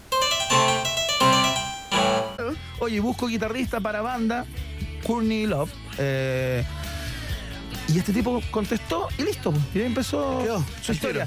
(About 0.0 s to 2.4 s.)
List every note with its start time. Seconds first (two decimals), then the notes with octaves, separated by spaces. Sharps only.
0.12 C5
0.22 D5
0.31 E5
0.40 G5
0.50 C3 A3 C4 A5
0.68 G5
0.85 E5
0.97 E5
1.09 D5
1.20 C3 G3 C4 C5
1.33 D5
1.44 E5
1.56 G5
1.92 A2 E3 G3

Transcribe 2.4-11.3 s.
claro. Oye, busco guitarrista para banda, Courtney Love. eh, y este tipo contestó y listo. Y ahí empezó Quedó, su historia.